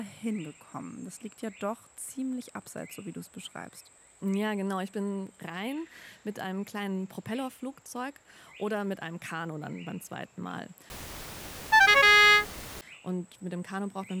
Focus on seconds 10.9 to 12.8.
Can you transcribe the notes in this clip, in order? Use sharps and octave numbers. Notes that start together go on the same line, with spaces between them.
A5
G5
G#4
C#5
G#4